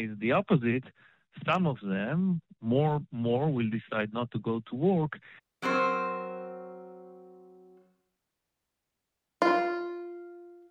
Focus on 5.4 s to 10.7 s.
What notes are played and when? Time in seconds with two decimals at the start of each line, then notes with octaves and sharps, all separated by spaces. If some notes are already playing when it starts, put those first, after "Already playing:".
5.62 F#3 C4 A#4 C5
9.42 F4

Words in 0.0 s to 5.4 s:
is the opposite, some of them more more will decide not to go to work.